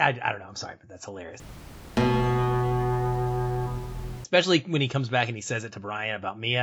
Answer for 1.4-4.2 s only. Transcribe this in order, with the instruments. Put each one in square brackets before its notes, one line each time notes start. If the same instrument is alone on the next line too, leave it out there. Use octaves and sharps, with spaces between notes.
[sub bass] E1 [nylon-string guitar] B2